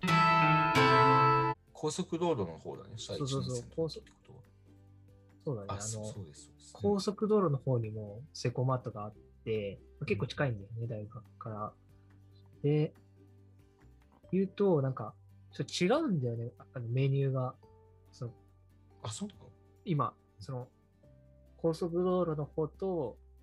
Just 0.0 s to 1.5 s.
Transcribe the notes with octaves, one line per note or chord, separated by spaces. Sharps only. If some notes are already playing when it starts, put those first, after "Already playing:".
F#3
E3 E4 A4 E5
D#3
C3 E4 A4 E5